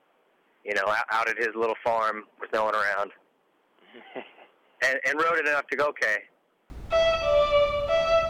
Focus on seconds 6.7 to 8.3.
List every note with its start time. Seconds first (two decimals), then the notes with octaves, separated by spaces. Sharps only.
6.91 E5
7.24 D5
7.89 E5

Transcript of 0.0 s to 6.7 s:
you know, out, out at his little farm with no one around, and, and rode it enough to go, okay,